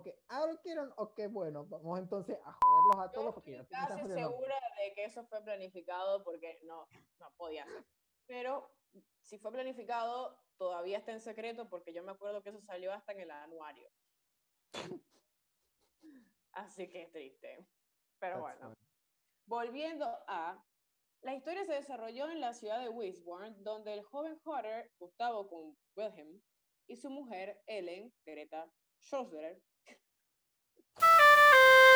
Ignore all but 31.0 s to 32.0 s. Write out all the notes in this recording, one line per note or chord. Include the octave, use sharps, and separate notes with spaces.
E5
D5
D5
C5